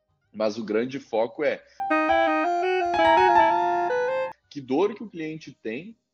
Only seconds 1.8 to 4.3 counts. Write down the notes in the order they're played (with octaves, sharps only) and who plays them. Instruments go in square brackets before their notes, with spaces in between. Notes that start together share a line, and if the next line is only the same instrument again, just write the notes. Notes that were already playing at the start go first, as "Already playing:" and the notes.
Already playing: [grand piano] G5
[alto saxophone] D#4
[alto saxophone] E4 [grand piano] G5
[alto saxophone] D#4
F4
F#4
F4
[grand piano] G#5
[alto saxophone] E4
[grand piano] A#5
[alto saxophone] F#4 [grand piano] G#5
[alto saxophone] F4
[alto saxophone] E4 [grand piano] A5
[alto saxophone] F4
B4
C5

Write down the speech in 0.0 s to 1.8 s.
mas o grande foco é